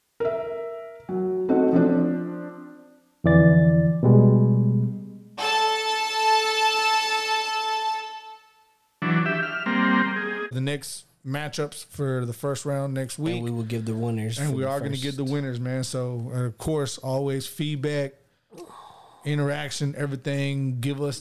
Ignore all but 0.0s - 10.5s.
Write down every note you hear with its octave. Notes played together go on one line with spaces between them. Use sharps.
A#4 E5
F#3
A3 C4 D#4 F#4
F3 C4 D4
F2 D3 E3 D5 A6
B2 G3 G#3
A4 A5
E3 F#3 D4
G4 E5
F6
G3 A#3 C4
G#4